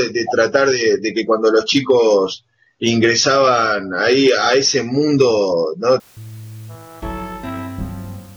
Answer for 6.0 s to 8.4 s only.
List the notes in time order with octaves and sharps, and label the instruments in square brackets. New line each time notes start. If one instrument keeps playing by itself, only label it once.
[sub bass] A2
[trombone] E3
[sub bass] G1 [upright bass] F3 D#4 [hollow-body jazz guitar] F#3 E4 [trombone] A4
[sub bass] G2 [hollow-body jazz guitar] C4 [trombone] E4
[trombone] F3 [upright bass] F#3 A#3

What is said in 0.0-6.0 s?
De, tratar de, que cuando los chicos ingresaban ahí a ese mundo, ¿no?